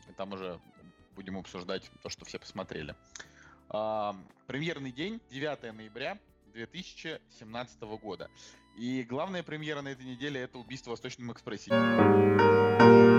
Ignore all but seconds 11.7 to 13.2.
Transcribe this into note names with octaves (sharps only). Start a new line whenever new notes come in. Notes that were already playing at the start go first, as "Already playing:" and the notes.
Already playing: A#2 G3 C#5
G#2 G3
A#4
A#2 G3 A#4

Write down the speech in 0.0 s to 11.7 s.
там уже будем обсуждать то, что все посмотрели. А, премьерный день 9 ноября 2017 года. И главная премьера на этой неделе это «Убийство в Восточном экспрессе».